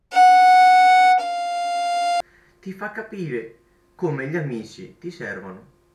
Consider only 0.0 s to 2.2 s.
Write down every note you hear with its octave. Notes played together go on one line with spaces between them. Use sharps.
F#5
F5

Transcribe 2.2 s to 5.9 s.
ti fa capire come gli amici ti servono.